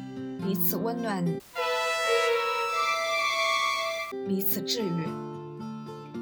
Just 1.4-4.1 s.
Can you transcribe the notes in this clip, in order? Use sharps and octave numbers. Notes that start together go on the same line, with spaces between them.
B4 E5 A5
A#4 B4 C#5
E6
E5 D6 C7
C#6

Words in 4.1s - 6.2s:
彼此治愈。